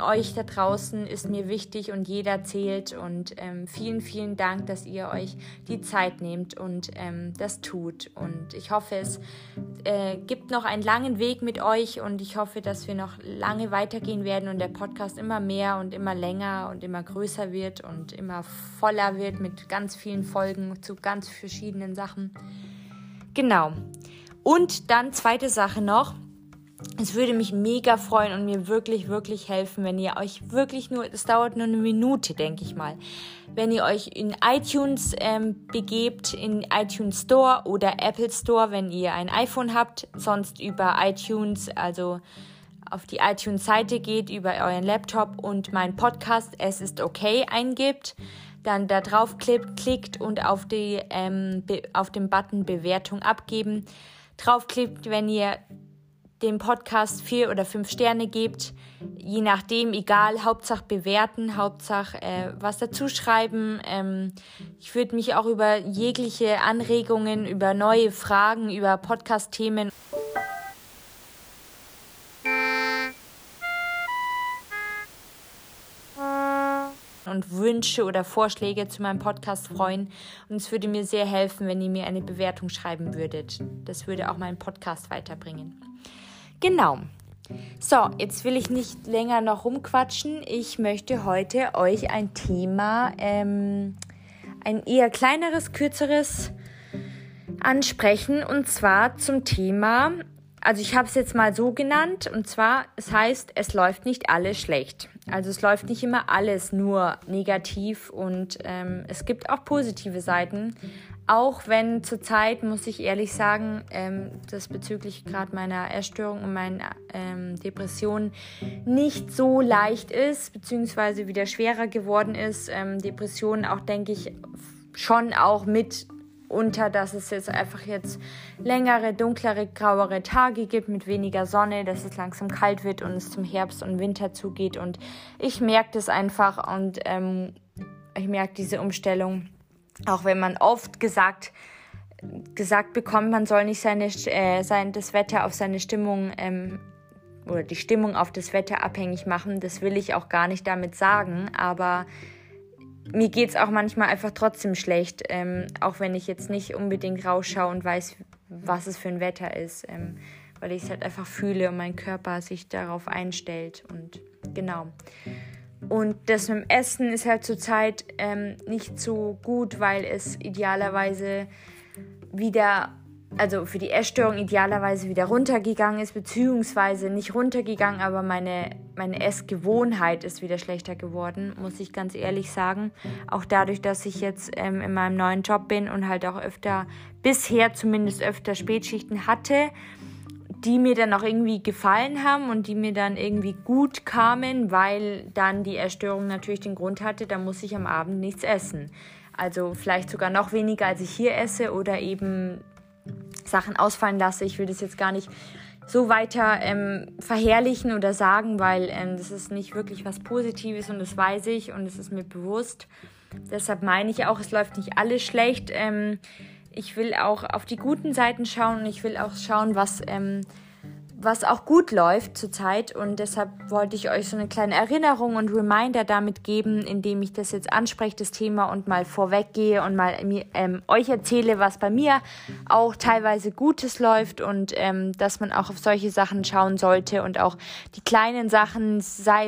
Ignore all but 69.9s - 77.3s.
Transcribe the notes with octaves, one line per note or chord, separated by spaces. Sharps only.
A4 D5
F5 G5 D#6 G6 B6
C4 A4 D7
F5
B5
G#4
C#4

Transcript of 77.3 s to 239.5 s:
und Wünsche oder Vorschläge zu meinem Podcast freuen. Und es würde mir sehr helfen, wenn ihr mir eine Bewertung schreiben würdet. Das würde auch meinen Podcast weiterbringen. Genau. So, jetzt will ich nicht länger noch rumquatschen. Ich möchte heute euch ein Thema, ähm, ein eher kleineres, kürzeres ansprechen und zwar zum Thema, also ich habe es jetzt mal so genannt und zwar, es heißt, es läuft nicht alles schlecht. Also es läuft nicht immer alles nur negativ und ähm, es gibt auch positive Seiten, auch wenn zurzeit, muss ich ehrlich sagen, ähm, das bezüglich gerade meiner Erstörung und meiner ähm, Depression nicht so leicht ist, beziehungsweise wieder schwerer geworden ist. Ähm, Depressionen auch, denke ich, schon auch mit unter, dass es jetzt einfach jetzt längere, dunklere, grauere Tage gibt mit weniger Sonne, dass es langsam kalt wird und es zum Herbst und Winter zugeht. Und ich merke das einfach und ähm, ich merke diese Umstellung auch wenn man oft gesagt, gesagt bekommt, man soll nicht seine, äh, sein, das Wetter auf seine Stimmung ähm, oder die Stimmung auf das Wetter abhängig machen. Das will ich auch gar nicht damit sagen, aber mir geht es auch manchmal einfach trotzdem schlecht, ähm, auch wenn ich jetzt nicht unbedingt rausschaue und weiß, was es für ein Wetter ist, ähm, weil ich es halt einfach fühle und mein Körper sich darauf einstellt und genau. Und das mit dem Essen ist halt zurzeit ähm, nicht so gut, weil es idealerweise wieder, also für die Essstörung idealerweise wieder runtergegangen ist, beziehungsweise nicht runtergegangen, aber meine, meine Essgewohnheit ist wieder schlechter geworden, muss ich ganz ehrlich sagen. Auch dadurch, dass ich jetzt ähm, in meinem neuen Job bin und halt auch öfter, bisher zumindest öfter Spätschichten hatte die mir dann auch irgendwie gefallen haben und die mir dann irgendwie gut kamen, weil dann die Erstörung natürlich den Grund hatte, da muss ich am Abend nichts essen. Also vielleicht sogar noch weniger, als ich hier esse oder eben Sachen ausfallen lasse. Ich will das jetzt gar nicht so weiter ähm, verherrlichen oder sagen, weil ähm, das ist nicht wirklich was Positives und das weiß ich und es ist mir bewusst. Deshalb meine ich auch, es läuft nicht alles schlecht. Ähm, ich will auch auf die guten Seiten schauen und ich will auch schauen, was ähm, was auch gut läuft zurzeit und deshalb wollte ich euch so eine kleine Erinnerung und Reminder damit geben, indem ich das jetzt anspreche, das Thema und mal vorweggehe und mal ähm, euch erzähle, was bei mir auch teilweise Gutes läuft und ähm, dass man auch auf solche Sachen schauen sollte und auch die kleinen Sachen, sei